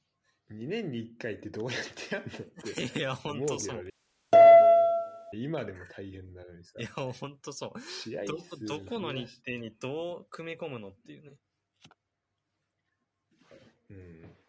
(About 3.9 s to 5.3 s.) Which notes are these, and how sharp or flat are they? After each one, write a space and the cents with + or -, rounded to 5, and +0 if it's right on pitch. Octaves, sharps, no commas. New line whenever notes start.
E5 +40